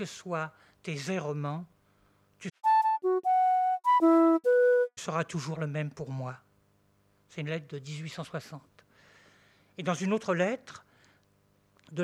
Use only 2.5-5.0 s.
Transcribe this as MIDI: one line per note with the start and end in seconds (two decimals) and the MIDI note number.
2.64 2.81 81
2.83 2.96 81
3.03 3.18 66
3.25 3.75 78
3.85 3.98 83
4.01 4.36 64
4.45 4.82 71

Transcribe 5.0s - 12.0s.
seras toujours le même pour moi. C'est une lettre de 1860. Et dans une autre lettre de